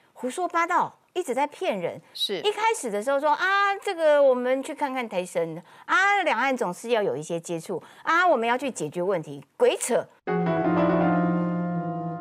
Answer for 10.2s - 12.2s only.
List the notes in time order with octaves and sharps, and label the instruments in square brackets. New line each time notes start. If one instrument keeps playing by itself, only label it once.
[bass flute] F3 [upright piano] F#4 G#4
[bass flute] E3 [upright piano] E4 F#4
[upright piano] E4
[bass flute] F3 [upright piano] D#4 F4
[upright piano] D4 E4
E4 F#4
D#4 F4
[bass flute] E3